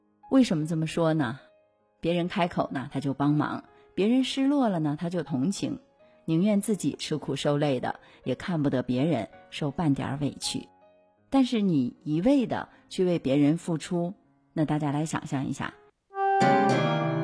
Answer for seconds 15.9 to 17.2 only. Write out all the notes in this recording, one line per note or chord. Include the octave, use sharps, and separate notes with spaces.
G4
C#3 G3 G#3
D#3 E3 D4
A#3
C3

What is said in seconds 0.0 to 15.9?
为什么这么说呢？别人开口呢，他就帮忙；别人失落了呢，他就同情，宁愿自己吃苦受累的，也看不得别人受半点委屈。但是你一味的去为别人付出，那大家来想象一下，